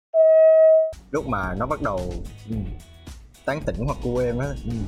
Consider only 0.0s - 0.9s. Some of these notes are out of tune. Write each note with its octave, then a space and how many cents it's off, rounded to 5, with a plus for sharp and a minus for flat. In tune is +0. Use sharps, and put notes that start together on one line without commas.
D#5 +45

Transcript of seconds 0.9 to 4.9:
lúc mà nó bắt đầu ừ. Tán tỉnh hoặc cua em á Ừ.